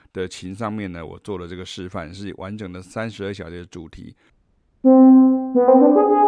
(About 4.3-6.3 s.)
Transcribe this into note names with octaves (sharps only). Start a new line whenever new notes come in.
C4
B3
C4
D4
G#4
G#4